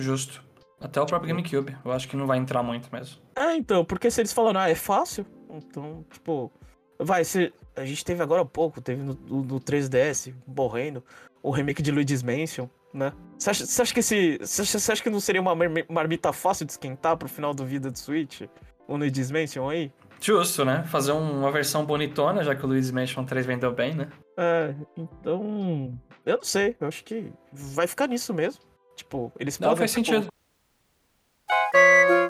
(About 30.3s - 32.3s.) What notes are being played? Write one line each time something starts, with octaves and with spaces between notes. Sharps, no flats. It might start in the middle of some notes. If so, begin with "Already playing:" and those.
C5 E5 F#5 G#5
F3 C#5 B6
F4